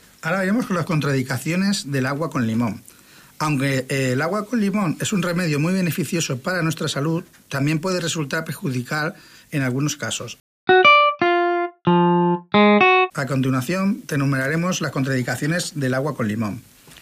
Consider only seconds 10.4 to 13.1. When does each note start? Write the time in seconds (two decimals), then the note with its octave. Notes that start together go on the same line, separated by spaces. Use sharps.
10.69 F#4
10.85 D5
11.22 F4
11.87 F3
12.54 G#3
12.81 F#4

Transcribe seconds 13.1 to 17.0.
A continuación, te enumeraremos las contraindicaciones del agua con limón.